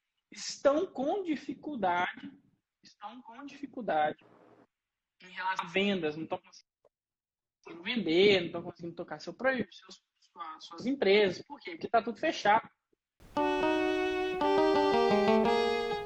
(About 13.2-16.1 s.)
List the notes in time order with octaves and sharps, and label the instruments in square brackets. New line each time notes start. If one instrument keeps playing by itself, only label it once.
[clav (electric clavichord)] D4 [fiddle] F#4
[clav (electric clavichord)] D#4
[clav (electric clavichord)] D4 [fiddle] G4
[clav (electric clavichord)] D#4
D4
A#3
G#3
A3
[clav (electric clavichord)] A#3 [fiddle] G#4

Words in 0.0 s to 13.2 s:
estão com dificuldade, estão com dificuldade em relação a vendas, não estão conseguindo vender, não estão conseguindo tocar seu projeto, seus, suas empresas. Por quê? Porque está tudo fechado.